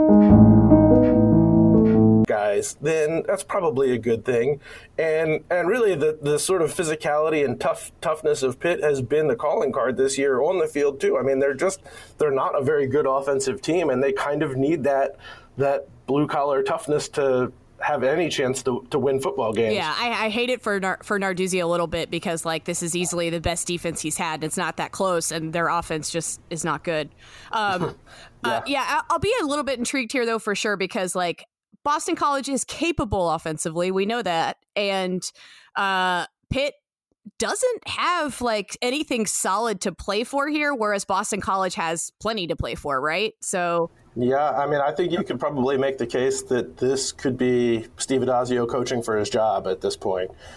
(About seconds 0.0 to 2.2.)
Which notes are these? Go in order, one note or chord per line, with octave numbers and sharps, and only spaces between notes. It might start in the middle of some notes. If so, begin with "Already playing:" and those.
Already playing: D#4
G#3
A1
A2
D#4
B3
A2
E3
A2
A3
A2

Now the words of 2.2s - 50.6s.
guys, then that's probably a good thing. And and really, the the sort of physicality and tough toughness of Pitt has been the calling card this year on the field too. I mean, they're just they're not a very good offensive team, and they kind of need that that blue collar toughness to have any chance to, to win football games. Yeah, I, I hate it for Nar- for Narduzzi a little bit because like this is easily the best defense he's had. And it's not that close, and their offense just is not good. Um, yeah, uh, yeah I'll be a little bit intrigued here though for sure because like Boston College is capable offensively, we know that, and uh, Pitt doesn't have like anything solid to play for here, whereas Boston College has plenty to play for, right? So yeah, I mean, I think you could probably make the case that this could be Steve Addazio coaching for his job at this point.